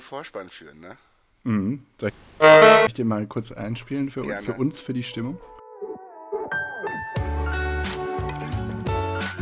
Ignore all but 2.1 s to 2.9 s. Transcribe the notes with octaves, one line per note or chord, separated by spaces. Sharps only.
D#3
A3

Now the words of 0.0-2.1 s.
Vorspann für, ne? Mhm. Soll